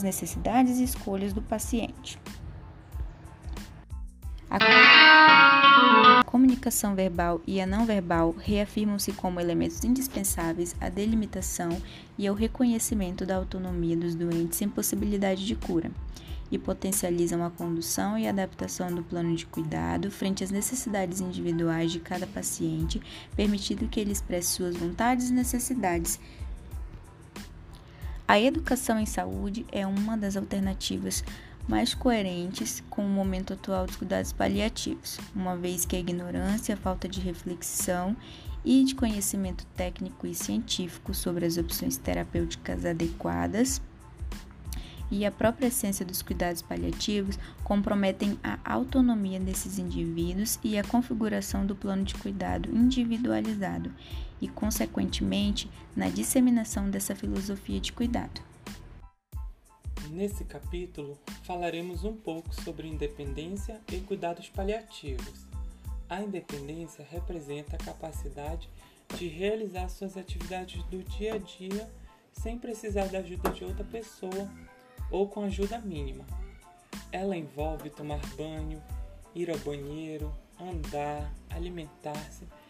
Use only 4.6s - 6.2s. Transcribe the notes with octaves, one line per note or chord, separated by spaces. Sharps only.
A3
B3
C#4
D#4
C#4
C#4
B3
A3
B3